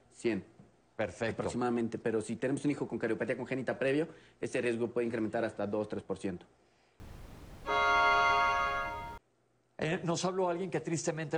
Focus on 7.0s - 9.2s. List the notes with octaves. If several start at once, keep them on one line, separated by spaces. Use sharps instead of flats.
D#4 G#4 C#5 F5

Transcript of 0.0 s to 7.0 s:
100. Perfecto. Aproximadamente, pero si tenemos un hijo con cardiopatía congénita previo, ese riesgo puede incrementar hasta 2-3%.